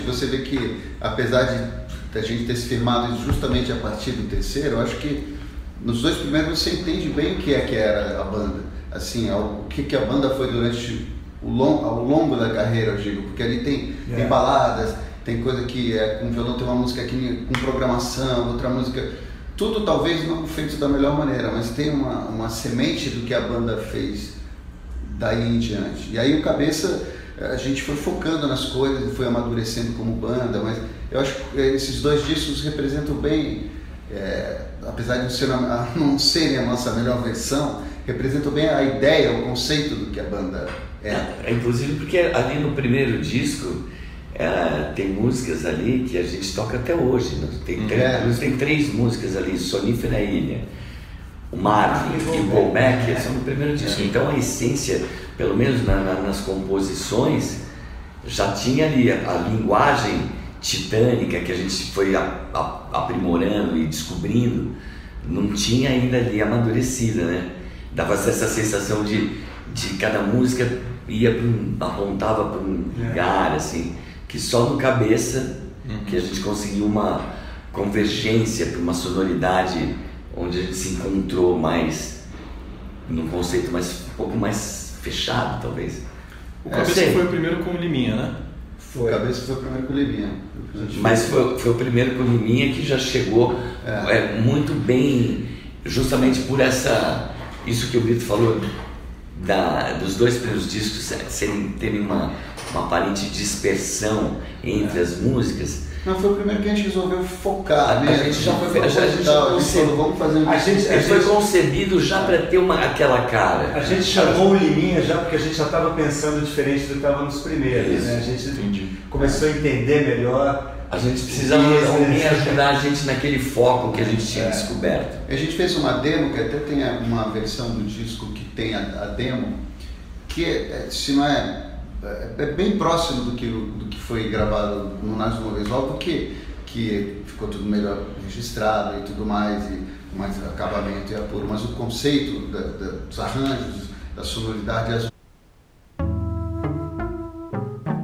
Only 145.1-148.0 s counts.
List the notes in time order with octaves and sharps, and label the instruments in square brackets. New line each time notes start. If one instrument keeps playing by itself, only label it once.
[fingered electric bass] E2 G#2 [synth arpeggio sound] C#4 [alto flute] E4
[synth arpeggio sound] D3 D#3 G#4
A1 F4
[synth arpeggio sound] A2 C3 G3 [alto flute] G#4
[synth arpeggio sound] D#3 F#3 A3 [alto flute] G5